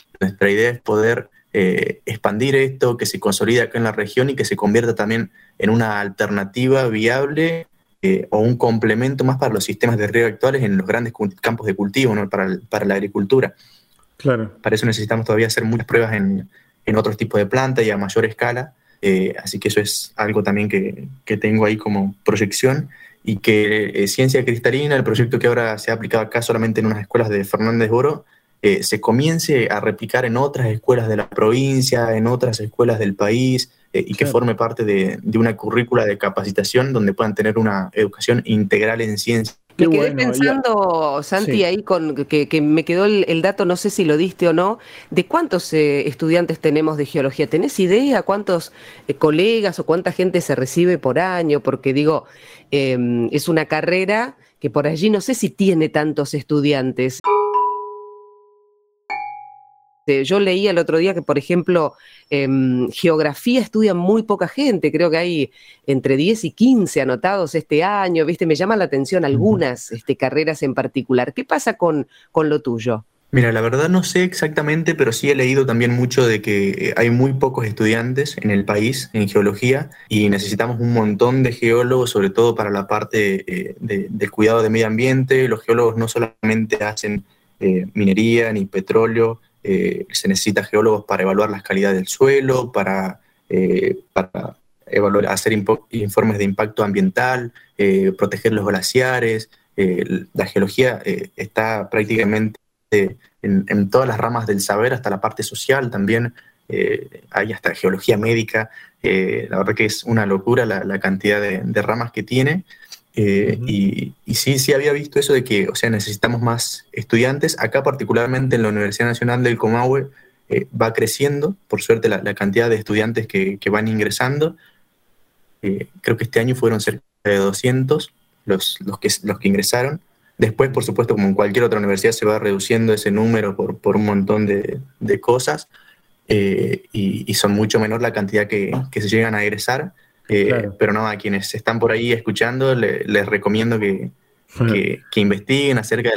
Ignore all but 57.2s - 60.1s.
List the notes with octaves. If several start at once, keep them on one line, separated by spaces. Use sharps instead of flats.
G#4 A4 G#5 B5 E6
B5
G5 G#5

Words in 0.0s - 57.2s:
Nuestra idea es poder eh, expandir esto, que se consolide acá en la región y que se convierta también en una alternativa viable eh, o un complemento más para los sistemas de riego actuales en los grandes campos de cultivo, para, para, la agricultura. Claro. Para eso necesitamos todavía hacer muchas pruebas en, en otros tipos de plantas y a mayor escala. Eh, así que eso es algo también que, que tengo ahí como proyección y que Ciencia Cristalina, el proyecto que ahora se ha aplicado acá solamente en unas escuelas de Fernández Oro, eh, se comience a replicar en otras escuelas de la provincia, en otras escuelas del país, eh, y que forme parte de, una currícula de capacitación donde puedan tener una educación integral en ciencia. Me quedé pensando, Santi, ahí con que, me quedó el, dato, no sé si lo diste o no, de cuántos eh, estudiantes tenemos de geología. ¿Tenés idea cuántos colegas o cuánta gente se recibe por año? Porque digo, em, es una carrera que por allí no sé si tiene tantos estudiantes.